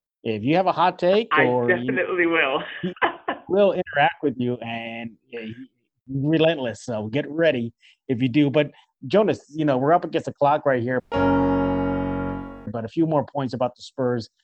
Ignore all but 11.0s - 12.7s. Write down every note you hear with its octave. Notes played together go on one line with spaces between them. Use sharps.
F#1 C#4 A#4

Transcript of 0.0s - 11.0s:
If you have a hot take, or I definitely will. will interact with you, and yeah, relentless. So get ready if you do. But Jonas, you know we're up against the clock right here.